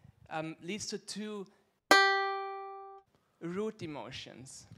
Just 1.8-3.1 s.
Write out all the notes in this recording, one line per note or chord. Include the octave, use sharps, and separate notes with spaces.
G4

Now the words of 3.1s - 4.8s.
root emotions.